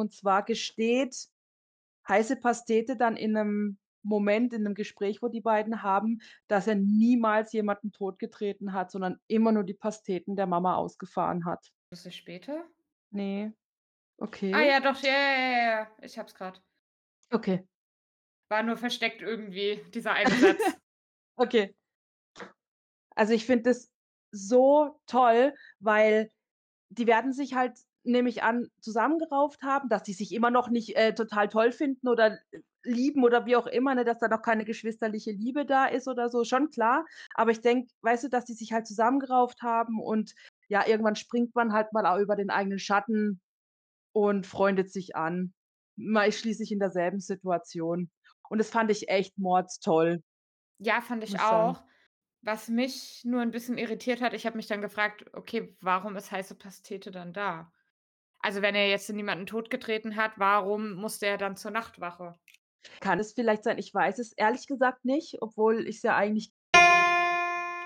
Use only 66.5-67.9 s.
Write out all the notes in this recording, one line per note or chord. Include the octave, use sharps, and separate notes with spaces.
F4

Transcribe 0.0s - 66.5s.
Und zwar gesteht heiße Pastete dann in einem Moment, in einem Gespräch, wo die beiden haben, dass er niemals jemanden totgetreten hat, sondern immer nur die Pasteten der Mama ausgefahren hat. Das ist später? Nee. Okay. Ah ja, doch, ja, ja, ja, ja. Ich hab's gerade. Okay. War nur versteckt irgendwie, dieser eine Satz. okay. Also ich finde das so toll, weil die werden sich halt, nehme ich an, zusammengerauft haben, dass die sich immer noch nicht äh, total toll finden oder lieben oder wie auch immer, ne, dass da noch keine geschwisterliche Liebe da ist oder so, schon klar. Aber ich denke, weißt du, dass die sich halt zusammengerauft haben und ja, irgendwann springt man halt mal auch über den eigenen Schatten und freundet sich an. Man ist schließlich in derselben Situation. Und das fand ich echt mordstoll. Ja, fand ich auch. Was mich nur ein bisschen irritiert hat, ich habe mich dann gefragt, okay, warum ist heiße Pastete dann da? Also wenn er jetzt niemanden totgetreten hat, warum musste er dann zur Nachtwache? Kann es vielleicht sein, ich weiß es ehrlich gesagt nicht, obwohl ich es ja eigentlich